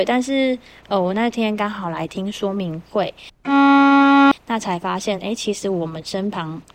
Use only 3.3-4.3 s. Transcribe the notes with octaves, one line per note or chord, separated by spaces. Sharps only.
C#4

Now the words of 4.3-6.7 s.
那才发现，诶，其实我们身旁